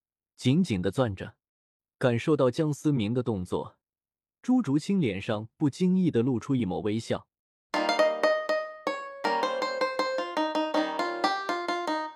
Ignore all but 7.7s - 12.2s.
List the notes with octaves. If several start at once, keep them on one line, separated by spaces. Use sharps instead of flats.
G3 A#3 D#4 F4
F5
D#5
D#5
D#5
C#5
G3 A#3 C#4 A#4
C5
C5
C5
C5
F4
D#4
D#4
D#3 G3 C#4 D#4
F4
G4
F4
F4
D#4